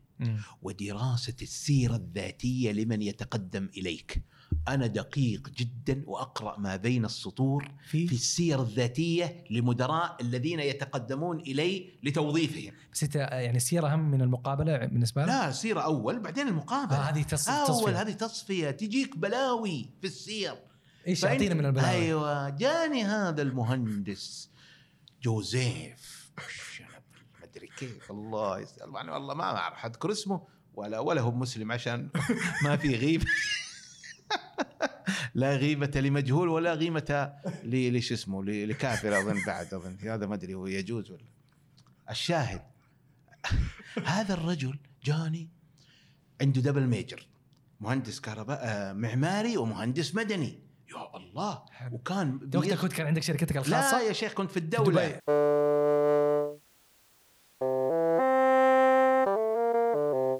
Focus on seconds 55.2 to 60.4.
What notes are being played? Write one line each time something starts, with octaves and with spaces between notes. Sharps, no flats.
D3
C3
E3
C4
G3
A3
A#3
A#3
D3
C3